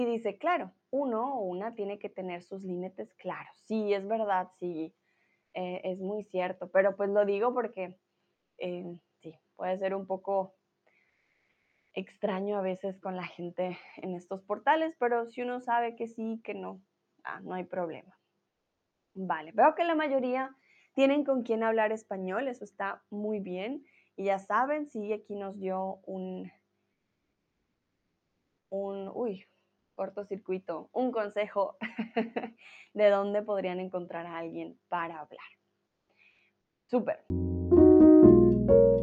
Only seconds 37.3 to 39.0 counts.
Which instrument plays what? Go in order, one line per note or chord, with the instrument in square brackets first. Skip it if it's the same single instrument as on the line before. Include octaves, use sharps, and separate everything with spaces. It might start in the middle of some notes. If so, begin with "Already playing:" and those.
Already playing: [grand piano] F2 D#3 F#3
F4
D#4 F#4
D#4 F#4
B1 B2 G#3 F4
A#4 C#5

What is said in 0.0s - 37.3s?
dice, claro, uno o una tiene que tener sus límites claros. Sí, es verdad, sí, eh, es muy cierto, pero pues lo digo porque sí, puede ser un poco extraño a veces con la gente en estos portales, pero si uno sabe que sí, que no, ah, no hay problema. Vale, veo que la mayoría tienen con quién hablar español, eso está muy bien. Y ya saben, sí, aquí nos dio un, un, uy, cortocircuito, un consejo de dónde podrían encontrar a alguien para hablar. Súper,